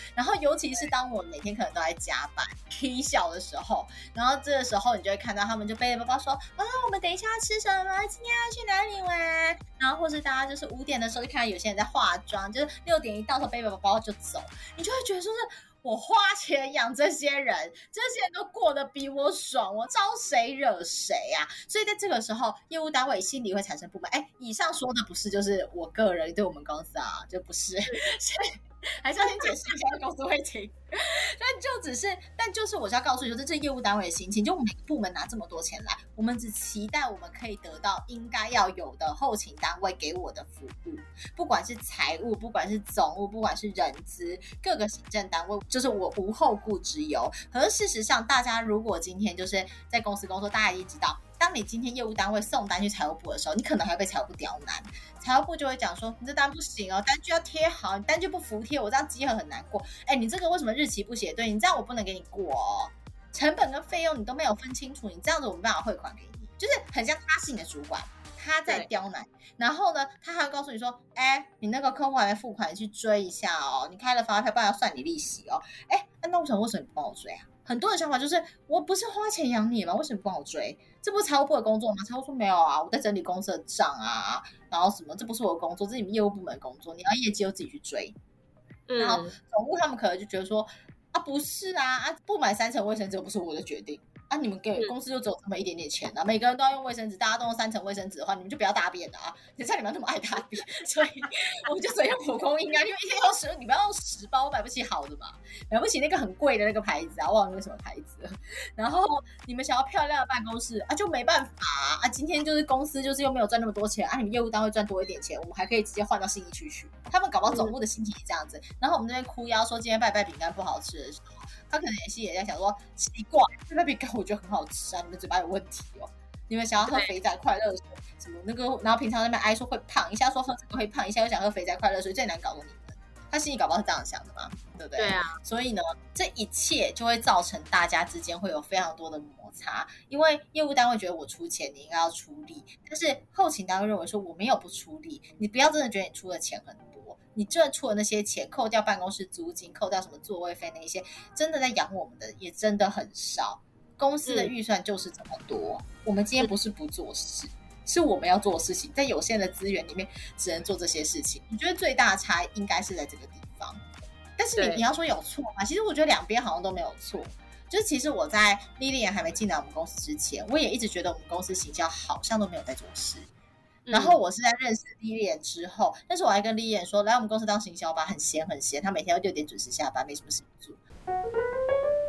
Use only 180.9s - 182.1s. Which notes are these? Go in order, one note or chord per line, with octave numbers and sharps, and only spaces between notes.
F#4
A#4
A#4
B4
C5
C#5
D5